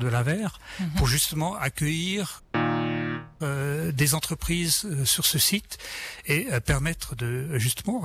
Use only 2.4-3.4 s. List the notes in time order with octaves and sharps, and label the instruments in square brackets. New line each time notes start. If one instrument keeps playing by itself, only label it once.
[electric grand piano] A#2 D#3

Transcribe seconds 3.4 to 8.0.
euh, des entreprises euh, sur ce site et euh, permettre de justement